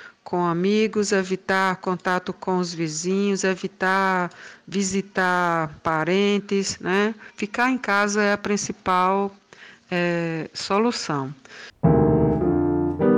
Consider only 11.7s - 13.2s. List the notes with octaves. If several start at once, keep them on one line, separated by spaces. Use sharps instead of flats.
E1 D2 C3 D#3
F2 D3 F3
D#3 G3 B3